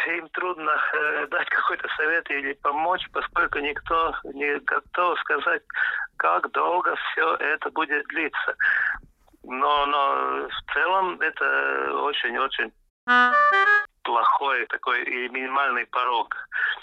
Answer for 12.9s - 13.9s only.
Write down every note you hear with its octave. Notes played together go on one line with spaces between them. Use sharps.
B3
D5
G4
G#4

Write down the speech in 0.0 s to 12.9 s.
им трудно дать какой-то совет или помочь, поскольку никто не готов сказать, как долго все это будет длиться. Но, но в целом это очень-очень